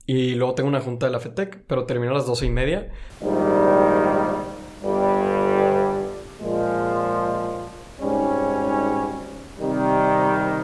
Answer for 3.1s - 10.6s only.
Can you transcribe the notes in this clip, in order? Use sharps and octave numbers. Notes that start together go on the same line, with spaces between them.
A#1 G#2 D#3 G3
G1 G2 G3
A#2 F3 G#3
G#1 G#2 G3 C#4
C3 D#3 G3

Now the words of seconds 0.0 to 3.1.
Y luego tengo una junta de la FETEC, pero termino a las 12 y media.